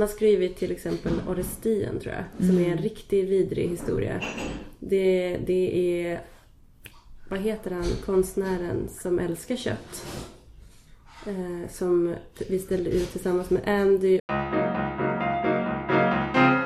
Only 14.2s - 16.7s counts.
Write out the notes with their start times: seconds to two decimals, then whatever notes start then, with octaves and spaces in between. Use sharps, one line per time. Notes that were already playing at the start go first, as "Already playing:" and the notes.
14.29 C#2
14.51 C#3 F#3 A#3 D#4
14.75 C#2
14.98 C#3 F#3 A#3 D#4
15.20 C#2 F5
15.43 C#3 F#3 A#3 D#4
15.66 C#2
15.89 C#3 F#3 A#3 D#4
16.11 C#2
16.34 C#3 F3 C4